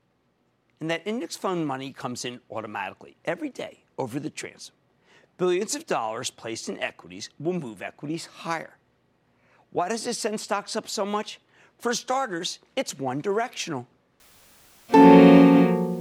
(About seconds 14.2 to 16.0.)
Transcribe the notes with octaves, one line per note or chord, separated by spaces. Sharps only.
F3 F#3 A#3 C#4 A4